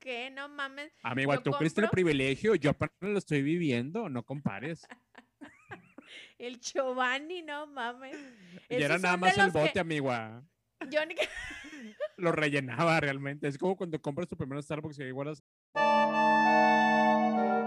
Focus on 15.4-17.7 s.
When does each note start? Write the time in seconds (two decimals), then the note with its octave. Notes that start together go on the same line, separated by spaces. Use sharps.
15.76 D#3 A3 D5 A5
16.13 A5
16.44 F#5
17.36 G3 A#4